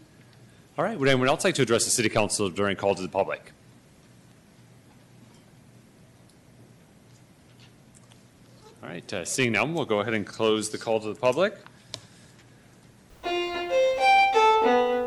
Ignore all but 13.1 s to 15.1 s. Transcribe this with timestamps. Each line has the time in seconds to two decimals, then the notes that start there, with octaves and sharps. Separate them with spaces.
13.24 F4
13.70 C5
13.99 G5
14.33 A4
14.64 B3